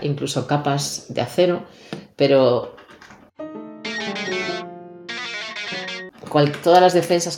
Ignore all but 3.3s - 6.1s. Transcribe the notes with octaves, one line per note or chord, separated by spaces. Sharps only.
D#4 D#5
A3 A4
A3 A#3 A4
A3 G#4
G3 G4
G#3
F#3 F#4
A3
F#4
F3 F4
A#3
B3
A#3
G#3
A3
G#3
A#3
F#3 B3 F#4
A#3